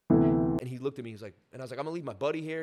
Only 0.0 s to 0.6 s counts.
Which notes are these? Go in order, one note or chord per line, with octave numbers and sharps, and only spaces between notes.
D2 C3 E3 B3 E4